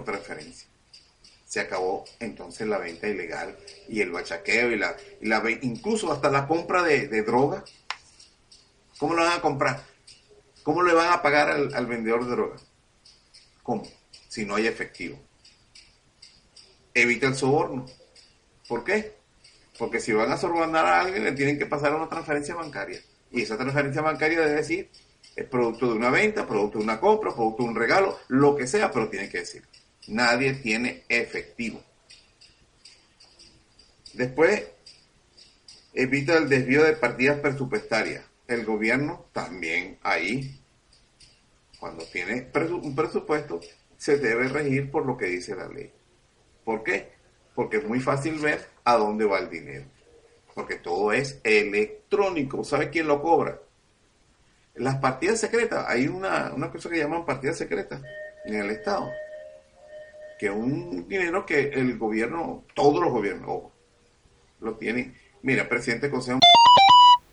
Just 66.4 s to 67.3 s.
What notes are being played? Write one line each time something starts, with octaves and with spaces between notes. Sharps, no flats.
F5
A#5
B5
G5
B5